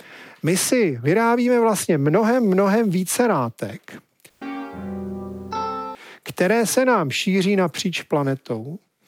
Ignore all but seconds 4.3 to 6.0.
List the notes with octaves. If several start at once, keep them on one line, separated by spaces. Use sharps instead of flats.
A#3 C#4 G4
F2 B2 G3
C4 A4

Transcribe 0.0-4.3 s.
My si vyrábíme vlastně mnohem, mnohem více látek,